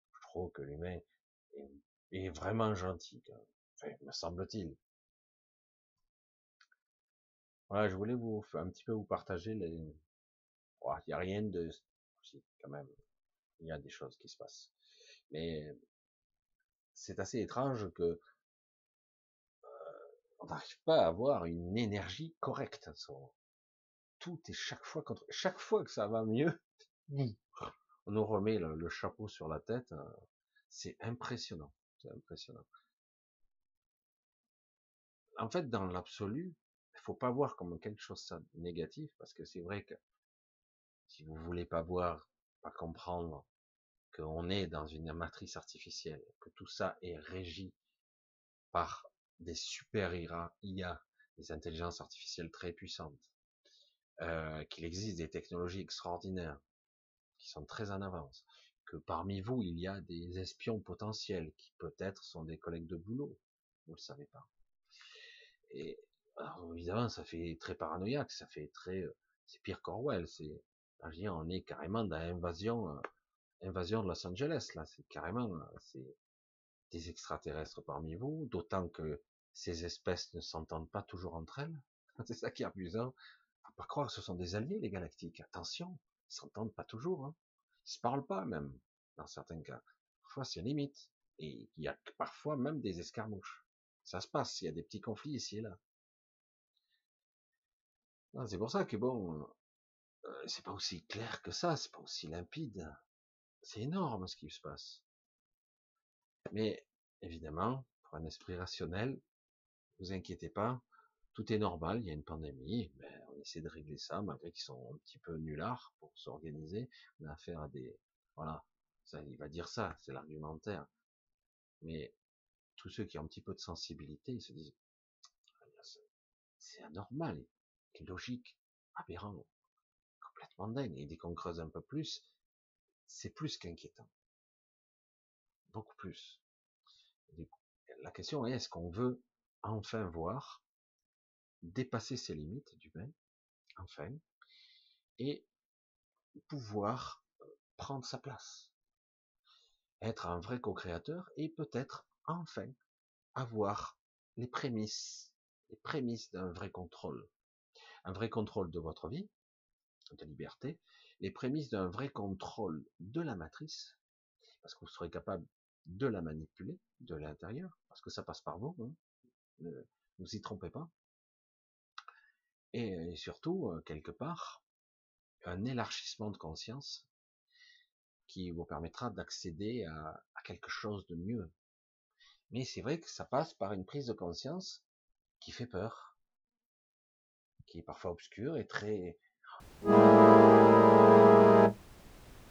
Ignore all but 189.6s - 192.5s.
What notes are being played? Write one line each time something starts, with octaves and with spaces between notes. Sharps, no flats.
A2 G3 G#3 A#3 E4 G#4